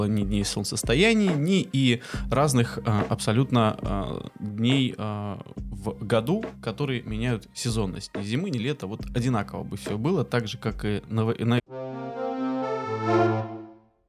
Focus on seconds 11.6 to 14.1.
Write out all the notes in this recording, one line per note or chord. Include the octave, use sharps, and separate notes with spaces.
C3
A#3
C4
C3
A4
A2
F4